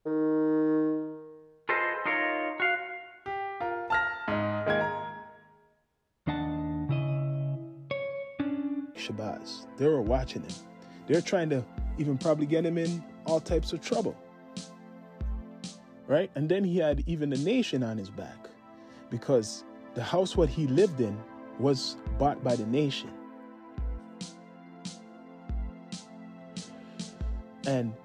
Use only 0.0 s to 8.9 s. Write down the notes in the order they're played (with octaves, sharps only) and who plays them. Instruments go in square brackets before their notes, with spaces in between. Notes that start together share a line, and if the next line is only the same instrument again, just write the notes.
[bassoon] D#3
[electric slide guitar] F4 G#4 A4 B4 C5 D#5
D#4 F4 A#4 C#5
F#4 F5
[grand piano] G4
F4 A#4
A5 F6 A#6
G#2 D#4
D#3 G#3 A#3 G#6
A#5
[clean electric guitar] D#2 D4 D#5 F#5 A5
C#3 E4 D#5
C#5
C#4 D4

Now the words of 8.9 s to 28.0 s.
Shabazz. They were watching him. They're trying to even probably get him in all types of trouble. Right? And then he had even the nation on his back because the house what he lived in was bought by the nation. And